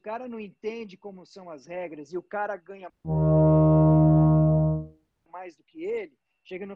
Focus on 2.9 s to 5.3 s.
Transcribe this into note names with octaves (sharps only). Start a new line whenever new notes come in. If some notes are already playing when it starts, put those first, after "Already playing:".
D#2 D#3